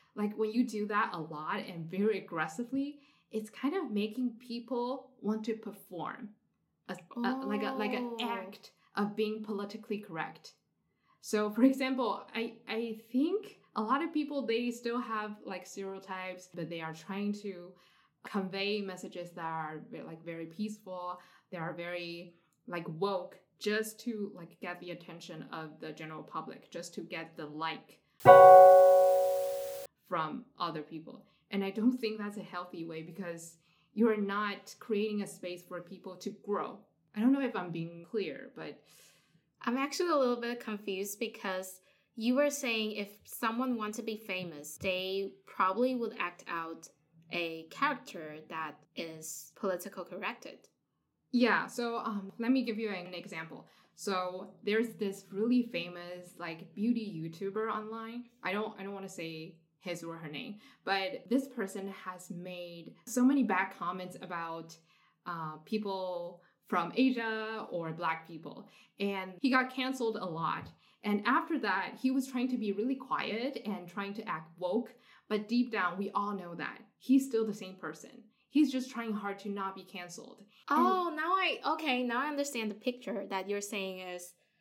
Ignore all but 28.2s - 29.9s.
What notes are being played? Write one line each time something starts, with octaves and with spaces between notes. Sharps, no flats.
G4 B4 C#5 F#5